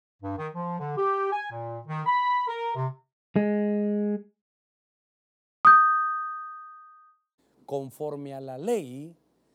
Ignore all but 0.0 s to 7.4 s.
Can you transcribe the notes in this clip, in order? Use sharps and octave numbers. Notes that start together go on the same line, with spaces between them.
G2
D#3
F3
D3
G4
G#5
A#2
D#3
B5
A#4
C3
G#3
D#6 G6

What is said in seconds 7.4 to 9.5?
Conforme a la ley,